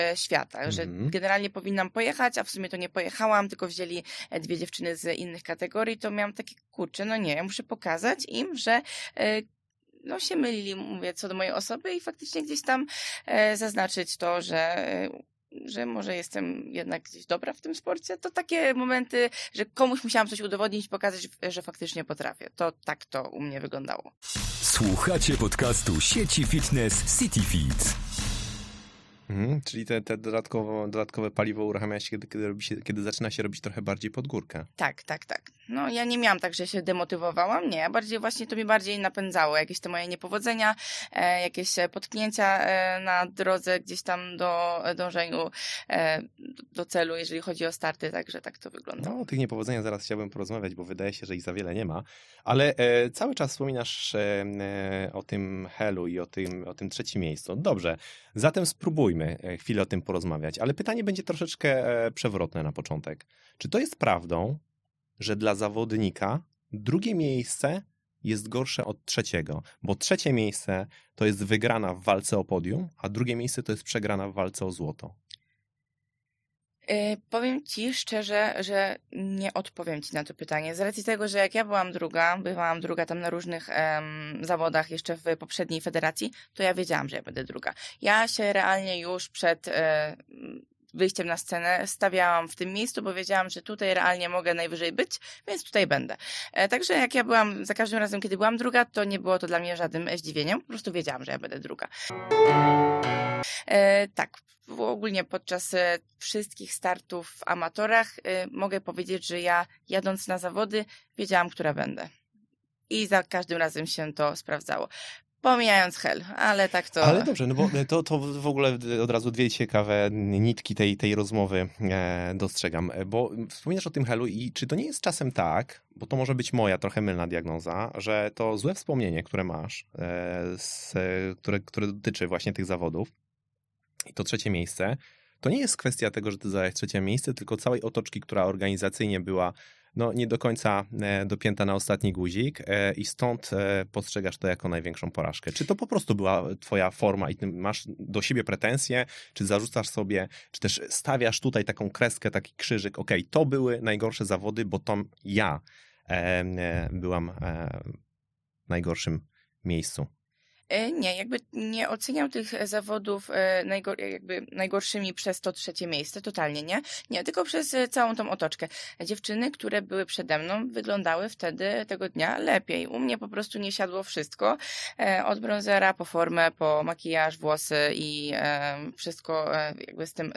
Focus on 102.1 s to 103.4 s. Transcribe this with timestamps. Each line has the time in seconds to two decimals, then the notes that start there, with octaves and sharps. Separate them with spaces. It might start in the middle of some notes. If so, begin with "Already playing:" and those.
Already playing: A#2 F#3
102.31 A4
102.45 G2 D3 F#3
103.03 B2 F#3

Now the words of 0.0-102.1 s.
e, Świata, że Mhm. generalnie powinnam pojechać, a w sumie to nie pojechałam, tylko wzięli e, dwie dziewczyny z innych kategorii, to miałam takie, kurczę, no nie, ja muszę pokazać im, że e, no się mylili, mówię, co do mojej osoby i faktycznie gdzieś tam zaznaczyć to, że że może jestem jednak gdzieś dobra w tym sporcie, to takie momenty, że komuś musiałam coś udowodnić, pokazać, że faktycznie potrafię. To tak to u mnie wyglądało. Słuchacie podcastu sieci fitness CityFit. Mhm, czyli te, te dodatkowo, dodatkowe paliwo uruchamia się, kiedy, kiedy, robi się, kiedy zaczyna się robić trochę bardziej pod górkę. Tak, tak, tak. No ja nie miałam tak, że się demotywowałam, nie, bardziej właśnie to mi bardziej napędzało, jakieś te moje niepowodzenia, e, jakieś e, potknięcia e, na drodze gdzieś tam do e, dążeniu e, do celu, jeżeli chodzi o starty, także tak to wygląda. No, o tych niepowodzeniach zaraz chciałbym porozmawiać, bo wydaje się, że ich za wiele nie ma. Ale e, cały czas wspominasz o tym Helu i o tym, o tym trzecim miejscu. Dobrze, zatem spróbujmy chwilę o tym porozmawiać. Ale pytanie będzie troszeczkę przewrotne na początek. Czy to jest prawdą, że dla zawodnika drugie miejsce jest gorsze od trzeciego? Bo trzecie miejsce to jest wygrana w walce o podium, a drugie miejsce to jest przegrana w walce o złoto. E, Powiem Ci szczerze, że nie odpowiem Ci na to pytanie. Z racji tego, że jak ja byłam druga, bywałam druga tam na różnych em, zawodach jeszcze w poprzedniej federacji, to ja wiedziałam, że ja będę druga. Ja się realnie już przed e, wyjściem na scenę stawiałam w tym miejscu, bo wiedziałam, że tutaj realnie mogę najwyżej być, więc tutaj będę. E, Także jak ja byłam, za każdym razem, kiedy byłam druga, to nie było to dla mnie żadnym zdziwieniem, po prostu wiedziałam, że ja będę druga.